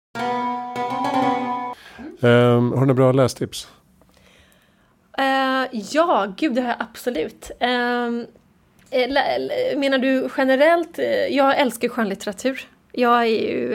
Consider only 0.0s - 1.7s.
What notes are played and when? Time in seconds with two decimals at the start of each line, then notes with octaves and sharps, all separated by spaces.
0.15 A#3
0.19 B3
0.76 B3
0.90 C4
1.04 C#4
1.14 C4
1.22 B3